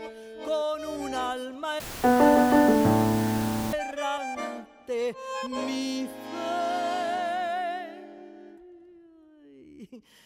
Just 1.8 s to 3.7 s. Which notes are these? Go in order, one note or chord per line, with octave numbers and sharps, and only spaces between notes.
B3
D4
B3
D4
A3
A2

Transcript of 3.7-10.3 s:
errante, mi fe,